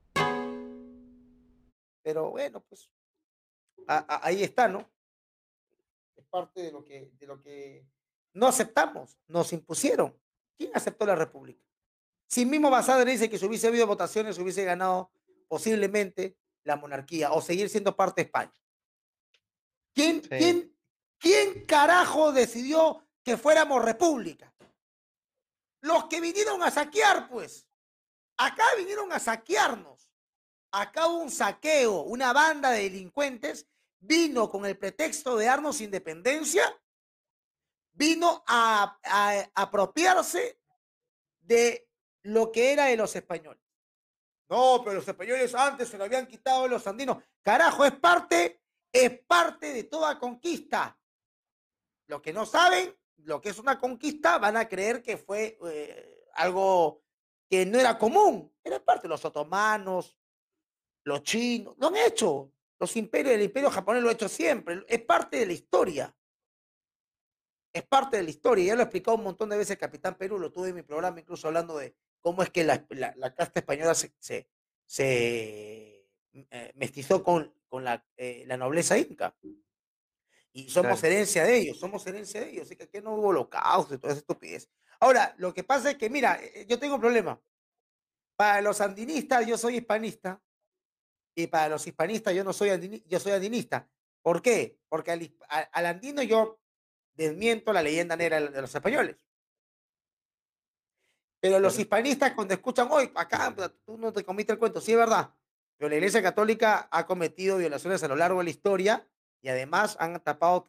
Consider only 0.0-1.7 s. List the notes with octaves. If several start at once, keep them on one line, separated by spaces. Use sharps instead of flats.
B3 G#4 C5 C#5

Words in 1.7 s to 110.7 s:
Pero bueno, pues ahí está, ¿no? Es parte de lo, que, de lo que no aceptamos, nos impusieron. ¿Quién aceptó la República? Si mismo Basadre dice que si hubiese habido votaciones, hubiese ganado posiblemente la monarquía o seguir siendo parte de España. ¿Quién, ¿quién, ¿Quién carajo decidió que fuéramos república? Los que vinieron a saquear, pues. Acá vinieron a saquearnos. Acá hubo un saqueo, una banda de delincuentes vino con el pretexto de darnos independencia, vino a, apropiarse de lo que era de los españoles. No, pero los españoles antes se lo habían quitado de los andinos. Carajo, es parte, es parte de toda conquista. Los que no saben lo que es una conquista van a creer que fue eh, algo que no era común, era parte de los otomanos, los chinos, lo han hecho. Los imperios, el imperio japonés lo ha hecho siempre, es parte de la historia. Es parte de la historia, ya lo he explicado un montón de veces Capitán Perú, lo tuve en mi programa incluso hablando de cómo es que la, casta española se, se, eh, mestizó con, con la, eh, la, nobleza inca. Y somos herencia de ellos, somos herencia de ellos, así que aquí no hubo holocausto y toda esa estupidez. Ahora, lo que pasa es que, mira, eh, yo tengo un problema. Para los andinistas yo soy hispanista y para los hispanistas yo no soy andinista, yo soy andinista. ¿Por qué? Porque al, andino yo desmiento la leyenda negra de los españoles. Pero los hispanistas cuando escuchan, hoy acá tú no te comiste el cuento, sí es verdad, pero la Iglesia Católica ha cometido violaciones a lo largo de la historia y además han tapado